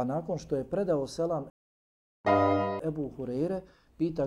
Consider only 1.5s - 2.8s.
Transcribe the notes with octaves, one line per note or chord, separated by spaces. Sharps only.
G2 D#5 F5 B5